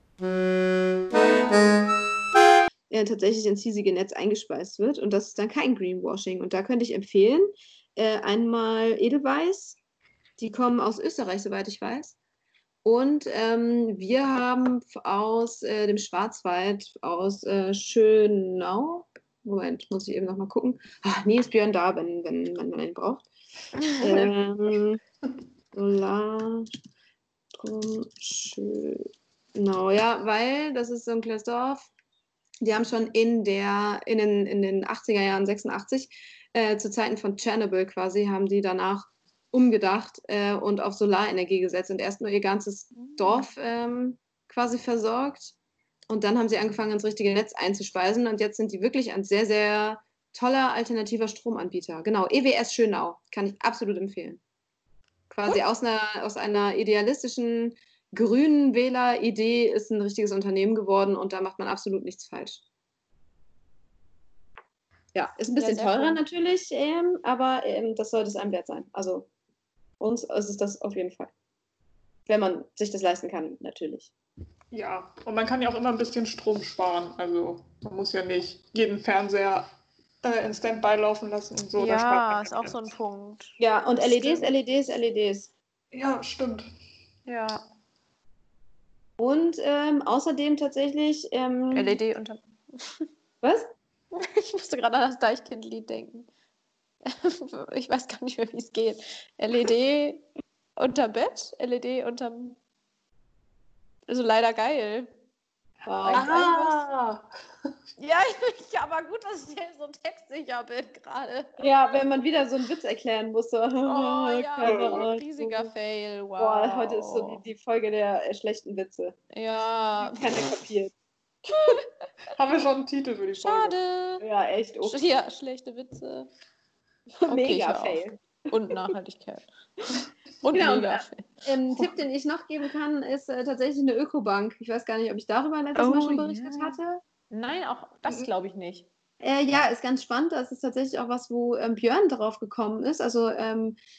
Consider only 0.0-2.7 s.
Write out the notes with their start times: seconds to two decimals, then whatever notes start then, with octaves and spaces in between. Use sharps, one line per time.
0.21 F#3
1.13 A3 B3 D#4
1.51 G#3
1.88 E6
2.35 F4 G#4 G5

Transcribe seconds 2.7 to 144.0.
äh, tatsächlich ins hiesige Netz eingespeist wird und das ist dann kein Greenwashing. Und da könnte ich empfehlen, äh, einmal Edelweiss, die kommen aus Österreich, soweit ich weiß. Und ähm, wir haben aus äh, dem Schwarzwald, aus äh, Schönau, Moment, muss ich eben noch mal gucken. Ach, nie ist Björn da, wenn, wenn, man ihn braucht. Ähm, Strom, Schönau, ja, weil das ist so ein kleines Dorf. Die haben schon in, der, in, den, in den 80er Jahren, 86, äh, zu Zeiten von Tschernobyl quasi, haben die danach umgedacht äh, und auf Solarenergie gesetzt und erst nur ihr ganzes Dorf ähm, quasi versorgt. Und dann haben sie angefangen, ins richtige Netz einzuspeisen. Und jetzt sind die wirklich ein sehr, sehr toller alternativer Stromanbieter. Genau, EWS Schönau. Kann ich absolut empfehlen. Quasi aus einer, aus einer idealistischen grünen Wähler-Idee ist ein richtiges Unternehmen geworden und da macht man absolut nichts falsch. Ja, ist ein bisschen sehr teurer cool. natürlich, ähm, aber ähm, das sollte es einem wert sein. Also uns ist es das auf jeden Fall. Wenn man sich das leisten kann, natürlich. Ja, und man kann ja auch immer ein bisschen Strom sparen. Also man muss ja nicht jeden Fernseher äh, in Standby laufen lassen und so. Ja, ist auch so ein Punkt. Ja, und Das LEDs, stimmt. LEDs, LEDs. Ja, stimmt. Ja. Und ähm, außerdem tatsächlich. Ähm, LED unter. Was? Ich musste gerade an das Deichkind-Lied denken. Ich weiß gar nicht mehr, wie es geht. LED unter Bett, LED unterm. Also leider geil. Ah, Ja, ich, aber gut, dass ich so textsicher bin gerade. Ja, wenn man wieder so einen Witz erklären muss. So, Oh ja, keine ein riesiger Fail. Wow. Boah, heute ist so die, die Folge der äh, schlechten Witze. Ja, Keiner kapiert. haben wir schon einen Titel für die Folge. schade. Ja, echt. Oh, Ja, schlechte Witze. okay, mega fail. Und Nachhaltigkeit. Und Genau, mega äh. Ein Tipp, den ich noch geben kann, ist äh, tatsächlich eine Ökobank. Ich weiß gar nicht, ob ich darüber letztes Oh, Mal schon berichtet ja. hatte. Nein, auch das glaube ich nicht. Äh, ja, ist ganz spannend. Das ist tatsächlich auch was, wo ähm, Björn drauf gekommen ist. Also ähm,